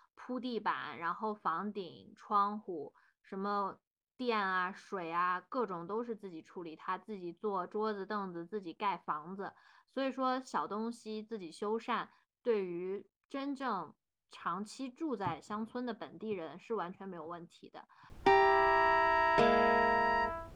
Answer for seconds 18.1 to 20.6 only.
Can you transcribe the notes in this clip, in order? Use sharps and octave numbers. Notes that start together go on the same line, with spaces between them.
E4 G4 A#5
G#3 A#3